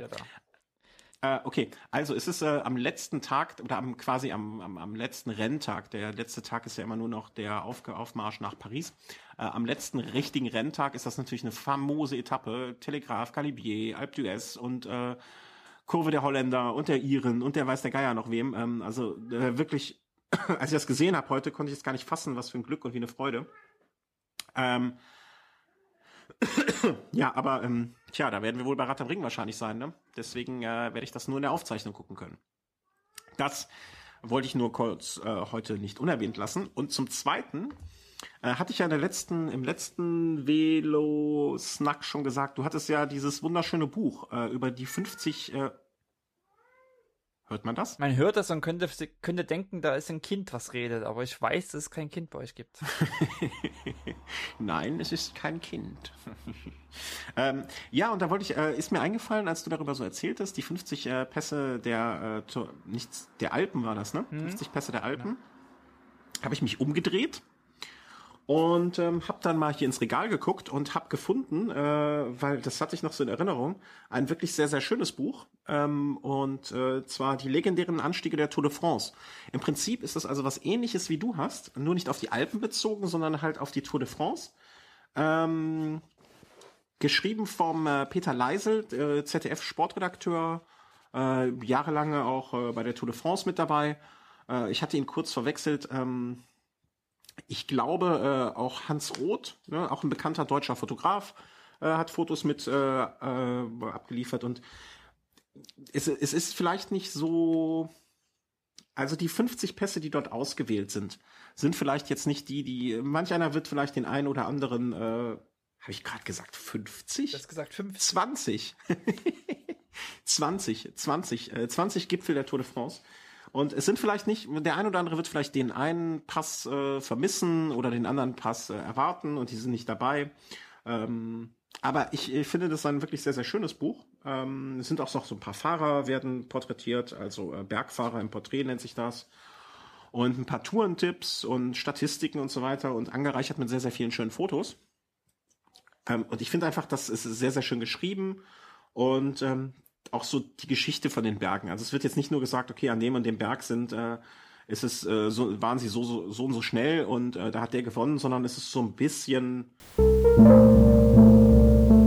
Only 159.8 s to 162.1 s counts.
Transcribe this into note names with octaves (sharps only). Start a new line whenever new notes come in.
C2 A4
A#4
A#2 A3
D5
C5
C2
A#2 A3
C2
A3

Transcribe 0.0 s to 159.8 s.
wieder da. Äh, okay, also es ist äh, am letzten Tag oder am quasi am, am, am letzten Renntag. Der letzte Tag ist ja immer nur noch der Auf Aufmarsch nach Paris. Äh, am letzten richtigen Renntag ist das natürlich eine famose Etappe. Telegraph, Galibier, Alpe d'Huez und äh, Kurve der Holländer und der Iren und der weiß der Geier noch wem. Ähm, also äh, wirklich, als ich das gesehen habe heute, konnte ich es gar nicht fassen, was für ein Glück und wie eine Freude. Ähm, ja, aber ähm, tja, da werden wir wohl bei am Ring wahrscheinlich sein, ne? Deswegen äh, werde ich das nur in der Aufzeichnung gucken können. Das wollte ich nur kurz äh, heute nicht unerwähnt lassen. Und zum Zweiten äh, hatte ich ja in der letzten, im letzten Velo-Snack schon gesagt, du hattest ja dieses wunderschöne Buch äh, über die 50 äh, Hört man das? Man hört das und könnte, könnte denken, da ist ein Kind, was redet, aber ich weiß, dass es kein Kind bei euch gibt. Nein, es ist kein Kind. ähm, ja, und da wollte ich, äh, ist mir eingefallen, als du darüber so erzähltest, die 50 äh, Pässe der, äh, nichts, der Alpen war das, ne? Hm? 50 Pässe der Alpen. Ja. Habe ich mich umgedreht und ähm, habe dann mal hier ins Regal geguckt und habe gefunden, äh, weil das hatte ich noch so in Erinnerung, ein wirklich sehr sehr schönes Buch ähm, und äh, zwar die legendären Anstiege der Tour de France. Im Prinzip ist das also was Ähnliches wie du hast, nur nicht auf die Alpen bezogen, sondern halt auf die Tour de France. Ähm, geschrieben vom äh, Peter Leisel, äh, ZDF Sportredakteur, äh, jahrelange auch äh, bei der Tour de France mit dabei. Äh, ich hatte ihn kurz verwechselt. Ähm, ich glaube, äh, auch Hans Roth, ne, auch ein bekannter deutscher Fotograf, äh, hat Fotos mit äh, äh, abgeliefert und es, es ist vielleicht nicht so, also die 50 Pässe, die dort ausgewählt sind, sind vielleicht jetzt nicht die, die, manch einer wird vielleicht den einen oder anderen, äh, habe ich gerade gesagt 50? Du hast gesagt 50. 20. 20, 20, äh, 20 Gipfel der Tour de France und es sind vielleicht nicht, der ein oder andere wird vielleicht den einen Pass äh, vermissen oder den anderen Pass äh, erwarten und die sind nicht dabei. Ähm, aber ich, ich finde das ein wirklich sehr, sehr schönes Buch. Ähm, es sind auch noch so ein paar Fahrer werden porträtiert, also äh, Bergfahrer im Porträt nennt sich das. Und ein paar Tourentipps und Statistiken und so weiter und angereichert mit sehr, sehr vielen schönen Fotos. Ähm, und ich finde einfach, das ist sehr, sehr schön geschrieben. Und ähm, auch so die Geschichte von den Bergen. Also es wird jetzt nicht nur gesagt, okay, an dem und dem Berg sind äh, ist es äh, so waren sie so so so und so schnell und äh, da hat der gewonnen, sondern es ist so ein bisschen